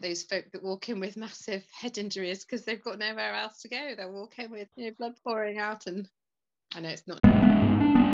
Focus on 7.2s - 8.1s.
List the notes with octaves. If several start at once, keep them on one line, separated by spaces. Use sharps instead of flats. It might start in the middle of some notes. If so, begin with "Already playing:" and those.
G#2 G#3 B3
G#3 B3
G#2
D4
B3 D4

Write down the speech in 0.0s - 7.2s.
those folk that walk in with massive head injuries because they've got nowhere else to go. They're walking with you know, blood pouring out and I know it's not